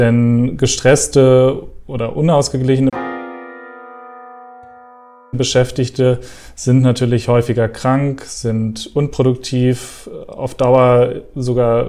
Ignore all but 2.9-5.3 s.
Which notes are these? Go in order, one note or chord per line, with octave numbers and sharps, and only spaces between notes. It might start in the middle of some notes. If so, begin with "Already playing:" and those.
B3 C4 F4 G#4 A#4 D5